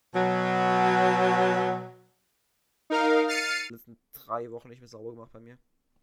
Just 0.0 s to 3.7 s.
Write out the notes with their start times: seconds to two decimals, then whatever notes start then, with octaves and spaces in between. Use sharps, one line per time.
0.15 B2 F#3
2.90 D#4 A#4 F5
3.28 F6 A6 C7 C#7 D#7